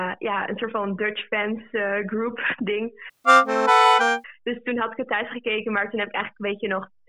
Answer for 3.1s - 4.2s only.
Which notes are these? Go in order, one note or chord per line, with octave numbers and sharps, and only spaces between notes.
C4 F5 D6
A3 C4
A4 B4 F#5
A#3 G5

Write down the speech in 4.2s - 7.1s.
Dus toen had ik het thuis gekeken. Maar toen heb ik eigenlijk een beetje nog